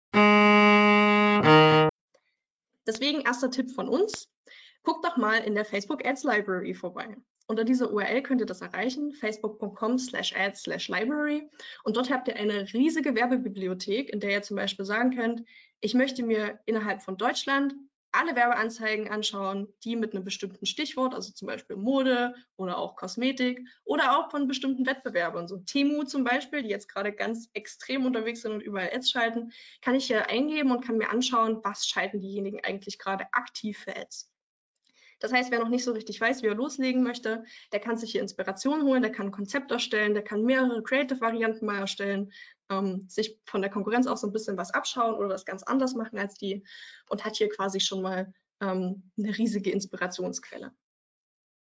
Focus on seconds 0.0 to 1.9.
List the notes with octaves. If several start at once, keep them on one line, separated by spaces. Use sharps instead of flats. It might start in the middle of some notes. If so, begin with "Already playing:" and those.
G#3
D#3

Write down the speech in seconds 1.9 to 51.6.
Deswegen erster Tipp von uns. Guckt doch mal in der Facebook Ads Library vorbei. Unter dieser URL könnt ihr das erreichen, facebook.com slash ads slash library. Und dort habt ihr eine riesige Werbebibliothek, in der ihr zum Beispiel sagen könnt, ich möchte mir innerhalb von Deutschland alle Werbeanzeigen anschauen, die mit einem bestimmten Stichwort, also zum Beispiel Mode oder auch Kosmetik oder auch von bestimmten Wettbewerbern, so Temu zum Beispiel, die jetzt gerade ganz extrem unterwegs sind und überall Ads schalten, kann ich hier eingeben und kann mir anschauen, was schalten diejenigen eigentlich gerade aktiv für Ads. Das heißt, wer noch nicht so richtig weiß, wie er loslegen möchte, der kann sich hier Inspiration holen, der kann ein Konzept erstellen, der kann mehrere Creative-Varianten mal erstellen, ähm, sich von der Konkurrenz auch so ein bisschen was abschauen oder das ganz anders machen als die und hat hier quasi schon mal ähm, eine riesige Inspirationsquelle.